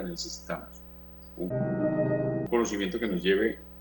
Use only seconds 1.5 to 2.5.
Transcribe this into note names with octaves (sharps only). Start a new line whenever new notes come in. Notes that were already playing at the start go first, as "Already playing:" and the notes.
Already playing: C2 C3 D#3 D#5
F#3
D#3 D#5
D#5
C3
D#5
C2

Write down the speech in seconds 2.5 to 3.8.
conocimiento que nos lleve